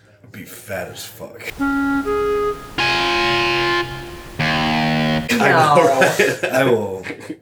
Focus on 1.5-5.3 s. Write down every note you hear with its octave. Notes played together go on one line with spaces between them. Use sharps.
C#4
G#4
F4 G#5
D#2